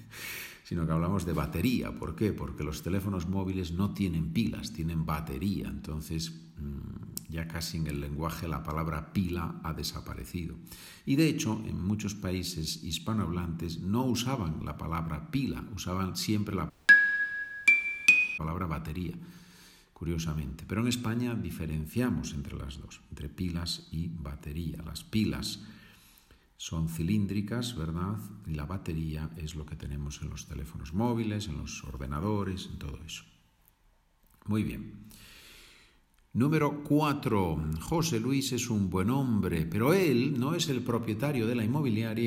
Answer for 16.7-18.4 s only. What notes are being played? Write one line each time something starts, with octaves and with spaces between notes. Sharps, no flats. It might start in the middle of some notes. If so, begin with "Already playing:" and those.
G#6
D7
D#7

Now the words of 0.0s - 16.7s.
sino que hablamos de batería. ¿Por qué? Porque los teléfonos móviles no tienen pilas, tienen batería. Entonces, mm, ya casi en el lenguaje la palabra pila ha desaparecido. Y de hecho, en muchos países hispanohablantes no usaban la palabra pila, usaban siempre la